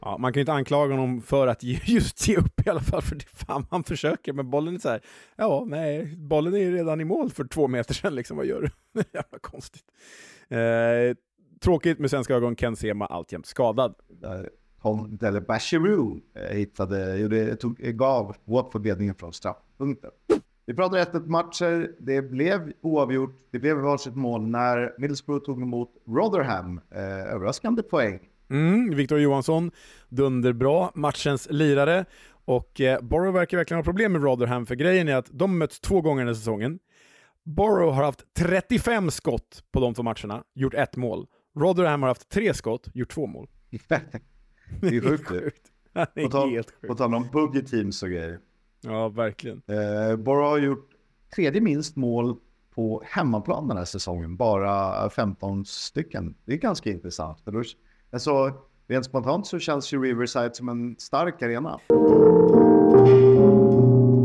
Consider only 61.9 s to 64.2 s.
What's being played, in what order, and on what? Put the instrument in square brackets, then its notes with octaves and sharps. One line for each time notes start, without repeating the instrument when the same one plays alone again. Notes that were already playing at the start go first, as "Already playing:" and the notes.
Already playing: [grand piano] F3 A#3 D#4 G4 [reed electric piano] A#4
[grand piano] F3 [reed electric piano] A4
[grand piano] A#3 D#4 G4
[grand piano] B2 [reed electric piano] G4
[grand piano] G#3 C#4 F4
B2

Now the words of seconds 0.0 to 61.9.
Ja, man kan ju inte anklaga honom för att just ge upp i alla fall, för det fan han försöker. Men bollen är så här, ja, nej, bollen är ju redan i mål för två meter sedan, liksom, vad gör du? Jävla konstigt. Eh, tråkigt med svenska ögon, Ken Sema alltjämt skadad. Tom Dele Bachirou eh, hittade, gjorde, tog, gav Watford ledningen från straffpunkten. Vi pratade 1 matcher, det blev oavgjort, det blev varsitt mål när Middlesbrough tog emot Rotherham. Eh, överraskande poäng Mm, Victor Johansson, dunderbra, matchens lirare. Och eh, Borough verkar verkligen ha problem med Rotherham, för grejen är att de möts två gånger den här säsongen. Borough har haft 35 skott på de två matcherna, gjort ett mål. Rotherham har haft tre skott, gjort två mål. det är sjukt. sjukt. Det är på tal, helt sjukt. På tal om budget teams och grejer. Ja, verkligen. Eh, Borough har gjort tredje minst mål på hemmaplan den här säsongen. Bara 15 stycken. Det är ganska intressant. För Alltså, rent spontant så känns ju Riverside som en stark arena.